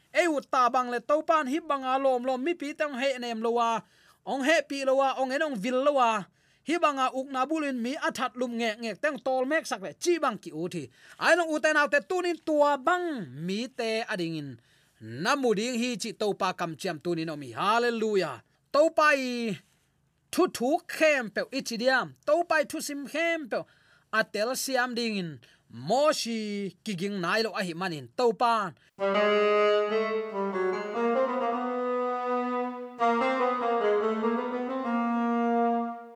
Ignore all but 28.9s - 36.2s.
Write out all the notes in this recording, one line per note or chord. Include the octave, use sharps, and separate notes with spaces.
G3
G#3
A3
G3
F#3
G#3
A#3
C4
B3
A#3
B3
A#3
C4
B3
A#3
G#3
A3
A#3
B3
B3
C4
A#3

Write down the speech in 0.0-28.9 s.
E u ta bang le to pan hi bang a lom lom mi pi tang he nem lowa ong he pi lowa ong enong vil lowa hi banga uk na bulin mi athat lum nge nge teng tol mek sak le chi bang ki uthi ai no uten autte tunin tua bang mi te adingin namuding hi chi to pa kam chiam tunin omi. Hallelujah. To pai thu thu khem pe ichidiam to pai thu sim khem pe atel siam ding in moshi kiging nai lo a manin topan